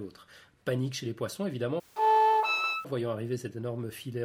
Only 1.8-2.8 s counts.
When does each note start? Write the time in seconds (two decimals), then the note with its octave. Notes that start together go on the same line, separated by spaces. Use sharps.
1.99 A4
2.46 E6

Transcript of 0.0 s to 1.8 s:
l'autre. Panique chez les poissons, évidemment,